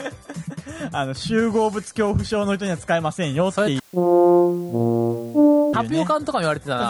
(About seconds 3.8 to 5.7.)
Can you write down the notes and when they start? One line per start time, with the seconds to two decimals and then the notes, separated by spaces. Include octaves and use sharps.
3.95 F3
4.72 A#2
5.35 D4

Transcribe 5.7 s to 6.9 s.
タピオカンとかも言われてたな。